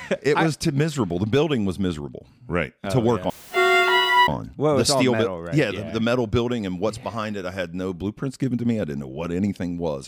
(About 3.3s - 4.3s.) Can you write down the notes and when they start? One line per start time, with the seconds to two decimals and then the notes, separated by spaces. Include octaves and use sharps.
3.53 F#4 F5
3.91 B5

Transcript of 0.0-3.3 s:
it was too miserable. The building was miserable. right. to work yeah.